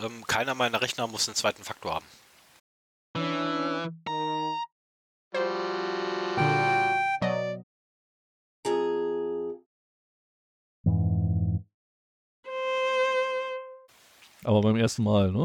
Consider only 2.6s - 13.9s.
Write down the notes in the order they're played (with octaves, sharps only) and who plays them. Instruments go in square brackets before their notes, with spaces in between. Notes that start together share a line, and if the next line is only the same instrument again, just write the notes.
[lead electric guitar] E3 [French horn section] C#4 D4
[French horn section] D#3 [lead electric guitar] A#5
[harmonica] F3 G3 F#4 [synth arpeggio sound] C5
[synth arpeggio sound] A#2 D3 [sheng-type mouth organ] G5
[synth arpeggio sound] B2 F#3 D#5 [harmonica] D5
[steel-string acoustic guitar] F2 G#4 A#5
[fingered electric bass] F2 G#2 E3
[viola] C5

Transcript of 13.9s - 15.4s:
Aber beim ersten Mal, ne?